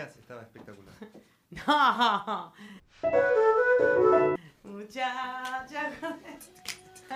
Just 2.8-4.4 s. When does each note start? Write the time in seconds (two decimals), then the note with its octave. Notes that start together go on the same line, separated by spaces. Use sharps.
3.03 E5
3.13 B4 C#5 F#5
3.35 A4
3.57 B4
3.79 A4 B4 C#5
3.96 F#4 B4
4.01 A4
4.12 B4 E5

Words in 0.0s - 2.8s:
estaba espectacular. No,